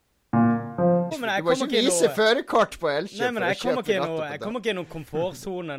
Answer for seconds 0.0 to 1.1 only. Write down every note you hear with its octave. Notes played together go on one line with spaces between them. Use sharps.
A#2
F3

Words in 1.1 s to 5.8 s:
du må ikke vise noe- førerkort på Elkjøp Nei, men jeg kommer ikke i ratt noe, jeg kommer ikke i noen komfortsone